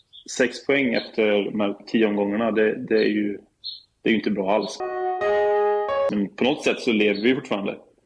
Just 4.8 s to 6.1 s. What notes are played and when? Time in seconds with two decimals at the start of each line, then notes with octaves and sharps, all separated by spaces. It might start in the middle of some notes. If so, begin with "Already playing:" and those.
Already playing: F#4 D#5
5.20 G#4 D#5
5.88 C#5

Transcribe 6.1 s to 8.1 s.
Men på något sätt så lever vi fortfarande.